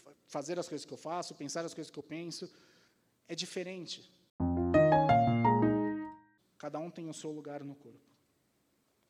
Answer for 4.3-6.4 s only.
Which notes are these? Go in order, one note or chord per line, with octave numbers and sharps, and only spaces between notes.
F2
F4
D#3 D#5
C#4 G#5
A#2 F5
A#2
G#3 A#5
D#4